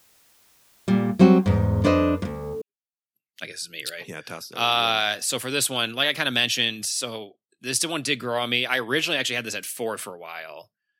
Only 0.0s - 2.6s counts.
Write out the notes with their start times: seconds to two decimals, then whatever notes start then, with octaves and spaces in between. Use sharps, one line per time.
0.88 A#2 G3
1.19 F#3 G3 C4 F#4
1.46 E2 G#2
1.84 F2 D4 B4 C5 D#5
2.22 D2 G#2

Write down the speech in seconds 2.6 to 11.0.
I guess it's me, right? Yeah, toss it. Uh, so for this one, like I kind of mentioned, so this one did grow on me. I originally actually had this at four for a while.